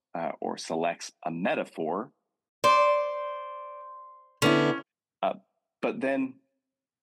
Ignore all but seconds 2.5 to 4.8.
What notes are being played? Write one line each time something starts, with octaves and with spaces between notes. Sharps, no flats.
C5 D5
D3 B3 C#4 E4